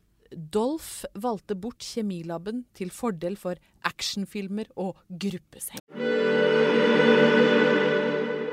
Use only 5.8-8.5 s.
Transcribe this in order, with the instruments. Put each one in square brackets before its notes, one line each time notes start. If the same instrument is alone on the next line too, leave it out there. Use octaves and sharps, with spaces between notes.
[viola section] D#3 G3 A#3 D4 A4 B4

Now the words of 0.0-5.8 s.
Dolph valgte bort kjemilaben til fordel for actionfilmer og gruppesex.